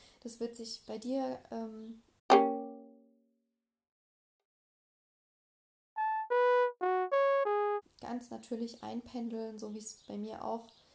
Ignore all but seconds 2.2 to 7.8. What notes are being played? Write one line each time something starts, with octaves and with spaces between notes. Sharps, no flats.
A#3 C#4 G4
A5
B4
F#4
C#5
G#4